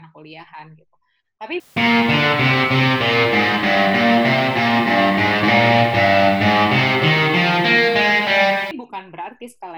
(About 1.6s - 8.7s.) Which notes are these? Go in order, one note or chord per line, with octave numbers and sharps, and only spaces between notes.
A#2
D3
C3
C3
A#2
G#2
G2
A#2
C3
A#2
G2
G#2
G#2
A#2
G2
G#2
C3
D#3
F3
A#3
G#3
G3